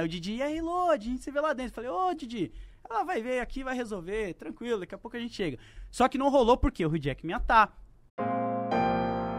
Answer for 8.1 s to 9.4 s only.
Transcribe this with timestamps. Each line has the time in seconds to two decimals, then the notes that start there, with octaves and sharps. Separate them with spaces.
8.18 A#2 G#3 C4 F5
8.71 C2 A#2 F3 A#3 G5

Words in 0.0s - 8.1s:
Aí o Didi, e aí, Lodi, a gente se vê lá dentro. Eu falei, ô, Didi, ela vai ver aqui, vai resolver, tranquilo, daqui a pouco a gente chega. Só que não rolou porque o Jack me atar.